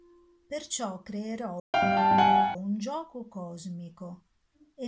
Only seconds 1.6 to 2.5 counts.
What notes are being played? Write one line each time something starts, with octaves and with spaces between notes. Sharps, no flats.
F5 G5
G3
G5 A5
G3
F#5 G#5